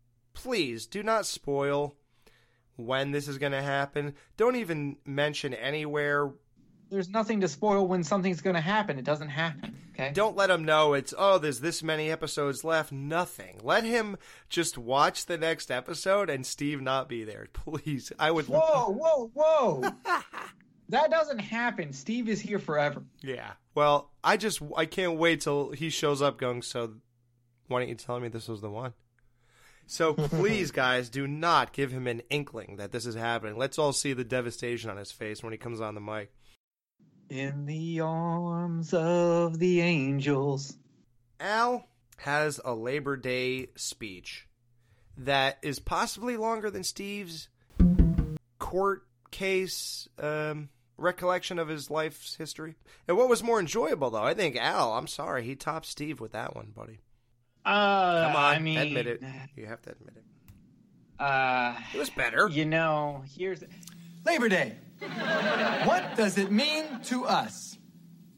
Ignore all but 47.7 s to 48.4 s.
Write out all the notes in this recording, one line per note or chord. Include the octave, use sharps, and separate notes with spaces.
F3
E3
D#3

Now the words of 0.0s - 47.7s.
please, do not spoil when this is going to happen. Don't even mention anywhere. There's nothing to spoil when something's gonna happen. It doesn't happen. Okay. Don't let him know it's oh, there's this many episodes left. Nothing. Let him just watch the next episode and Steve not be there. Please, I would. Whoa, whoa, whoa! that doesn't happen. Steve is here forever. Yeah. Well, I just I can't wait till he shows up going, so why don't you tell me this was the one? So please, guys, do not give him an inkling that this is happening. Let's all see the devastation on his face when he comes on the mic. In the arms of the angels. Al has a Labor Day speech that is possibly longer than Steve's